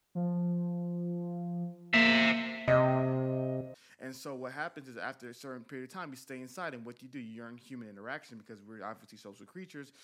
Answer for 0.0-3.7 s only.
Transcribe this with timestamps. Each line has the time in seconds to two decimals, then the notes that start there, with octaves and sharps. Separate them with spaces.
0.15 F3
1.94 A#3 C5 E5
2.68 C3 D#5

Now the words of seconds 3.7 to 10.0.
And so what happens is after a certain period of time, you stay inside, and what you do, you yearn human interaction because we're obviously social creatures.